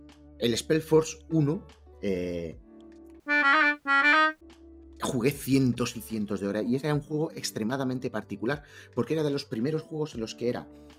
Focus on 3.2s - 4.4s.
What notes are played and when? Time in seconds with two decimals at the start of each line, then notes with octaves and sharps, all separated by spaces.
3.28 D4
3.43 C#4
3.53 D#4
3.62 D4
3.88 C#4
4.03 D4
4.13 D#4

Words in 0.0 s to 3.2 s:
El Spellforce 1 eh,